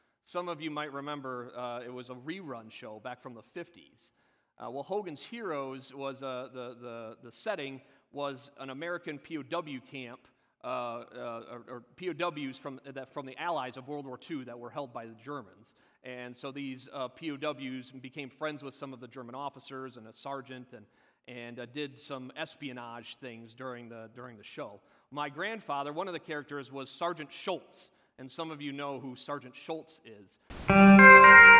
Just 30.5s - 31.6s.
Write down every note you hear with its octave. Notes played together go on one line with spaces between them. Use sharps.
G3
C5
A#4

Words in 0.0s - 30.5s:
Some of you might remember uh, it was a rerun show back from the 50s. Uh, well, Hogan's Heroes was uh, the, the, the setting was an American POW camp or, or, POWs from, that, from the Allies of World War II that were held by the Germans. And so these uh, POWs became friends with some of the German officers and a sergeant and, and uh, did some espionage things during the, during the show. My grandfather, one of the characters was Sergeant Schultz, and some of you know who Sergeant Schultz is.